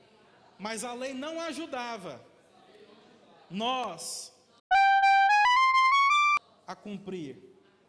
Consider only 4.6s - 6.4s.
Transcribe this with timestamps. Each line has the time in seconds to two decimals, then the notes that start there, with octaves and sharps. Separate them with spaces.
4.71 F#5
4.75 G5
5.02 G5
5.29 G#5
5.45 B5
5.56 C6
5.73 C6
5.92 C#6
6.10 D6